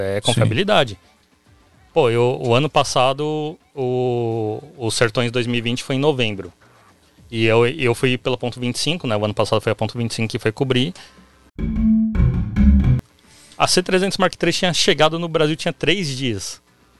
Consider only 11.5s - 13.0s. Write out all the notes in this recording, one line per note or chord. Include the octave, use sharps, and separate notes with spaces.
D#3 A3
A3
B2 F3
G#2
C#2 G3
E2 B2